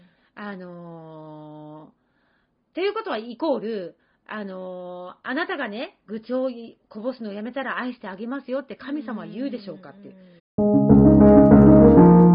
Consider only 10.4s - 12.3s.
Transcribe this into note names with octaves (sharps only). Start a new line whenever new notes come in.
G#3
C#3
C#2
D#4
G#3
C#3
C#2
D#4
A#3
F3